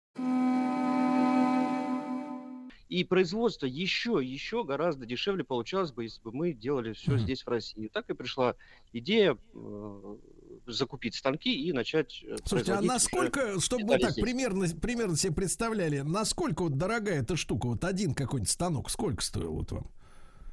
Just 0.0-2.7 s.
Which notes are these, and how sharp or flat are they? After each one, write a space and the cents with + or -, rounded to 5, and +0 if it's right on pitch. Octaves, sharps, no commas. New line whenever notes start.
B3 +45 D4 +0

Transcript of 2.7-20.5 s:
и производство еще, еще гораздо дешевле получалось бы, если бы мы делали все mm-hmm. здесь в России. Так и пришла идея э, закупить станки и начать э, Слушайте, а насколько, чтобы вы так примерно, примерно себе представляли, насколько вот дорогая эта штука, вот один какой-нибудь станок, сколько стоил вот вам?